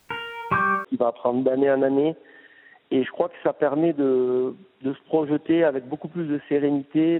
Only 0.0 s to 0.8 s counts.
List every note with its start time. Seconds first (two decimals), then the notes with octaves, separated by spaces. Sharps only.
0.10 A#4
0.51 G3 C#6 D6 G6